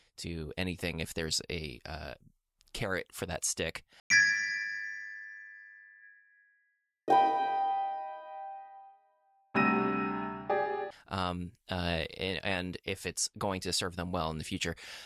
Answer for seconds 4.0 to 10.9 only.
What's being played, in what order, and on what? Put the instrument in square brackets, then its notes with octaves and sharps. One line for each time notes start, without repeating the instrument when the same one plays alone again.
[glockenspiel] G#6 A6 B6 D7
[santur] D#5 G5 B5
[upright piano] D2 C3 G3 E6 A#6 D#7
G4 G#4 D5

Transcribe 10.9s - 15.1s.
um, uh, and, and if it's going to serve them well in the future.